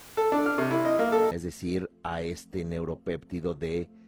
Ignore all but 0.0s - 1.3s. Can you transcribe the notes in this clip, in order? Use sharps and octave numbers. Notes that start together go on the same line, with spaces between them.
A4
D4
F6
C3
E4
D#5
A#3
A4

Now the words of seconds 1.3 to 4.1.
es decir, a este neuropéptido de